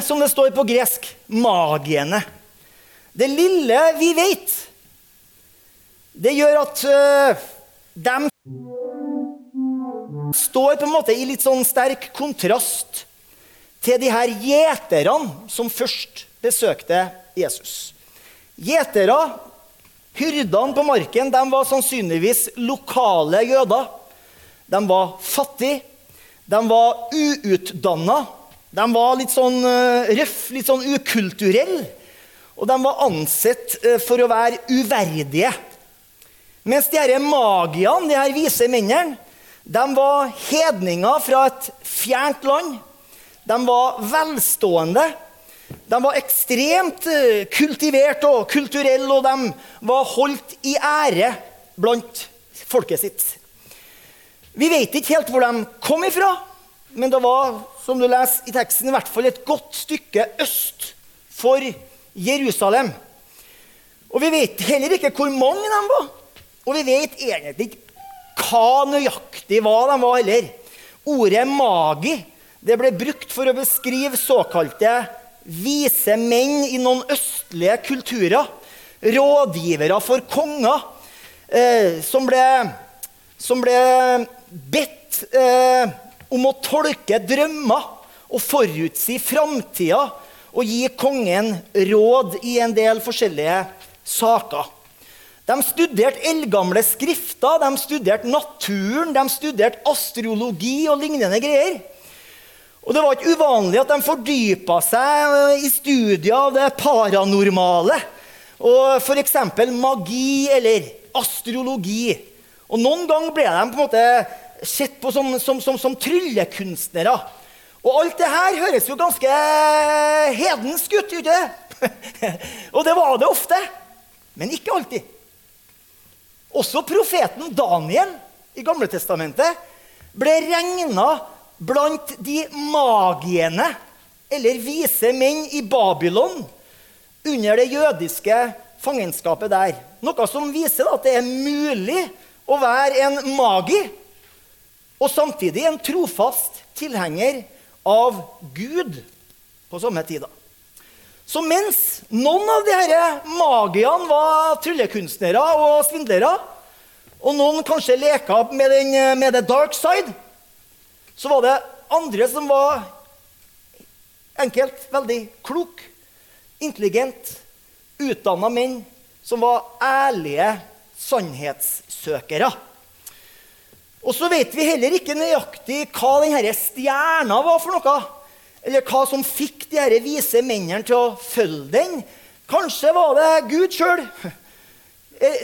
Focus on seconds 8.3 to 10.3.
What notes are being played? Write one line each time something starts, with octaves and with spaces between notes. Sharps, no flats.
C3
B3
C4
D4
C4
C4
B3
A3
D3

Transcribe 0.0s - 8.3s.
som det står på gresk. Magiene. Det lille vi vet, det gjør at uh, de